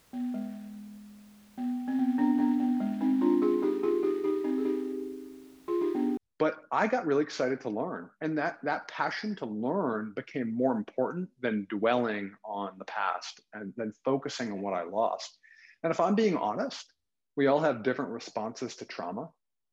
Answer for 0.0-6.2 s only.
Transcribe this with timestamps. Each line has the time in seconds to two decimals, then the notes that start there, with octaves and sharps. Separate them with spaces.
0.13 B3
0.34 G#3
1.58 B3
1.88 C4
1.99 B3
2.18 B3 D4
2.39 B3 D4
2.60 B3
2.80 G#3
3.01 C4 D#4
3.21 D4 F4
3.42 F4 G#4
3.62 D#4 G4
3.83 F4 G#4
4.03 D#4 G4
4.24 D#4 G4
4.44 C4 D#4
4.58 G#4
4.65 D#4 G4
5.68 F4 G#4
5.81 D#4 G4
5.95 B3 D4